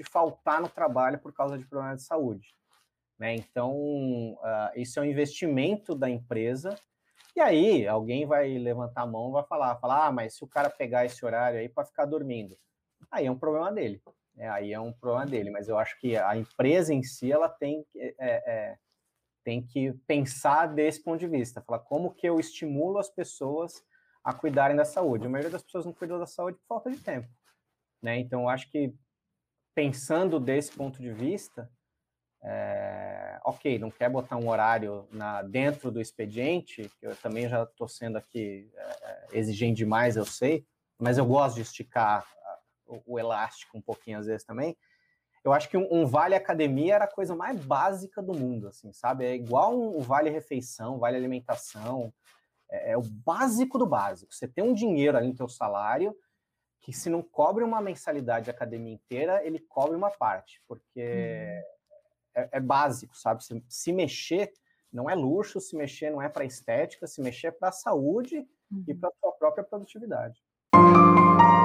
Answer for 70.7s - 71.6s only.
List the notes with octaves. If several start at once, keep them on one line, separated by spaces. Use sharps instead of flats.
G2 F3 C6
D6
C6
A#5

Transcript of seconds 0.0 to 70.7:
faltar no trabalho por causa de problemas de saúde. Né? Então, uh, isso é um investimento da empresa. E aí, alguém vai levantar a mão e vai falar, falar, ah, mas se o cara pegar esse horário aí para ficar dormindo, aí é um problema dele. Né? Aí é um problema dele. Mas eu acho que a empresa em si, ela tem, é, é, tem que pensar desse ponto de vista, falar como que eu estimulo as pessoas a cuidarem da saúde. A maioria das pessoas não cuida da saúde por falta de tempo, né? Então, eu acho que pensando desse ponto de vista, é, ok, não quer botar um horário na, dentro do expediente, que eu também já estou sendo aqui é, é, exigente demais, eu sei, mas eu gosto de esticar o, o, elástico um pouquinho às vezes também. Eu acho que um, um, vale academia era a coisa mais básica do mundo, assim, sabe? É igual um, vale refeição, vale alimentação, é, é, o básico do básico. Você tem um dinheiro ali no teu salário, que se não cobre uma mensalidade de academia inteira, ele cobre uma parte, porque uhum. é, é, básico, sabe? Se, se, mexer não é luxo, se mexer não é para estética, se mexer é para a saúde uhum. e para a sua própria produtividade.